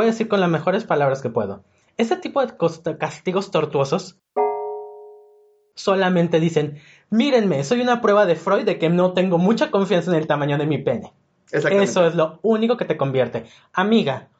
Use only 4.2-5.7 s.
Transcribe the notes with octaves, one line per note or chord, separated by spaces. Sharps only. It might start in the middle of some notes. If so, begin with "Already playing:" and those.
G#4 D5 F5 F#5 A5 A#5